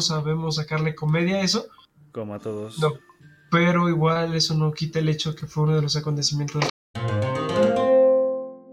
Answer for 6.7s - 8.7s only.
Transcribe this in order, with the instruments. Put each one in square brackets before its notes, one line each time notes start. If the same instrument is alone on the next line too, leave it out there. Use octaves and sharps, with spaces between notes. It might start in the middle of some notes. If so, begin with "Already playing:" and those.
[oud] A#2
G#2
C3
D#3
F3
G#3
A#3
C4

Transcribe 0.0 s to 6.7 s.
sabemos sacarle comedia a eso, Como a todos. no. Pero igual eso no quita el hecho que fue uno de los acontecimientos